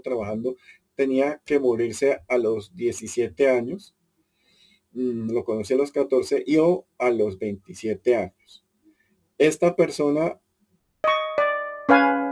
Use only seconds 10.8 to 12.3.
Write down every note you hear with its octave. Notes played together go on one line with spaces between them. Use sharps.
D#5 C#6
D5
C#4 B4 F5 G#5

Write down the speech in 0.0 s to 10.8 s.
trabajando tenía que morirse a los 17 años. Mm, lo conocí a los 14 y o a los 27 años. Esta persona,